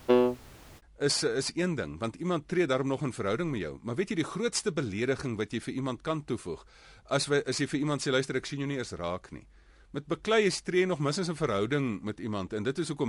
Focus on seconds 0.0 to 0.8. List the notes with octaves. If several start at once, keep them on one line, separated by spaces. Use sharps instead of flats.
B2